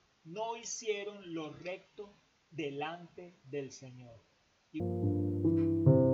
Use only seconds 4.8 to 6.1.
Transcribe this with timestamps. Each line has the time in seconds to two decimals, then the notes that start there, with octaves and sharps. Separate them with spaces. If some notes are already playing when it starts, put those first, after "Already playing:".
Already playing: G2 F3 A#3
5.02 G2
5.44 E3
5.86 C3